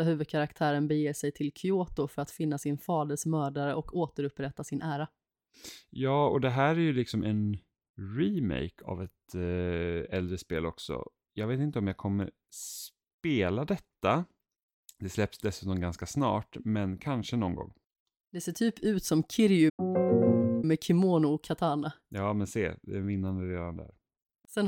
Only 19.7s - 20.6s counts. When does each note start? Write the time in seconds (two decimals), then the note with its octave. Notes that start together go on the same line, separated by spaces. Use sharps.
19.79 F#3
19.95 F#3 C5
20.08 A#2 A#4
20.22 A#2 C5
20.42 A#2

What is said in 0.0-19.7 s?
huvudkaraktären beger sig till Kyoto för att finna sin faders mördare och återupprätta sin ära. Ja, och det här är ju liksom en remake av ett eh, äldre spel också. Jag vet inte om jag kommer spela detta. Det släpps dessutom ganska snart, men kanske någon gång. Det ser typ ut som Kiryu